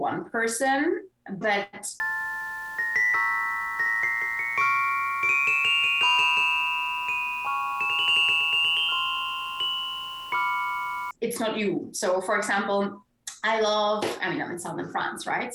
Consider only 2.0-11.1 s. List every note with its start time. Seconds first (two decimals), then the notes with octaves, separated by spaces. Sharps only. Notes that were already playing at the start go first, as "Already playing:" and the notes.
Already playing: A5 C6 F6 A6
2.79 A#6
2.96 B6
3.14 A#5 C#6 E6 G6 B6
3.79 A#6
3.86 B6
4.03 C7
4.22 C7
4.39 C#7
4.58 C#6 F6 D7
5.23 D7
5.29 D#7
5.47 E7
5.65 F7
5.84 D#7
6.01 B5 D#6 G6 F7
6.19 E7
6.37 E7
7.08 D#7
7.45 G#5 C#6 F6
7.81 E7
7.90 F7
7.99 F#7
8.08 F7
8.16 E7
8.29 E7
8.41 E7
8.53 F7
8.65 F#7
8.77 G7
8.89 C6 F6
9.60 F#7
10.32 B5 D6 F6 C#7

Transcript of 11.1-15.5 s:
it's not you. So for example, I love, I mean, I'm in southern France, right?